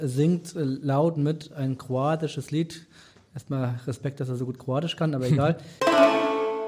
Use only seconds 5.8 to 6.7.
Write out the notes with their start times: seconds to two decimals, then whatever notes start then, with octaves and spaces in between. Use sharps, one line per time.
5.81 C5
5.87 E4
5.92 D4
5.98 C#4
6.03 A3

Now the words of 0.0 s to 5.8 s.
Singt äh, laut mit ein kroatisches Lied. Erstmal Respekt, dass er so gut Kroatisch kann, aber egal.